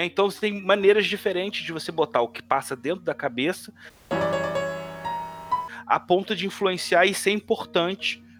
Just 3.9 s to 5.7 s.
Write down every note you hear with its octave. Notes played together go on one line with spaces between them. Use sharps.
F#2 E3 G3 C#5
D5
C#5
D5
C#5
A#5
B5